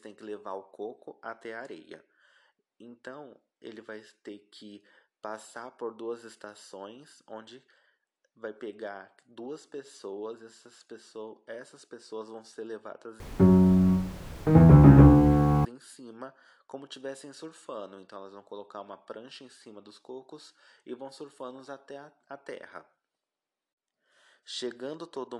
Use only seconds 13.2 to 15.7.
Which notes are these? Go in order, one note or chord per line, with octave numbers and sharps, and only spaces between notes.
F#2 F#3
D#3
E2 E3
D2 D3
C#2 C#3
D2 D3